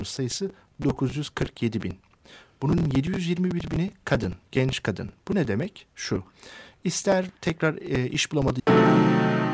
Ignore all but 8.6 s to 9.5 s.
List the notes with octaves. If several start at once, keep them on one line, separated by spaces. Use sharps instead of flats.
C3 D#3 F#3 A3
F3
D#3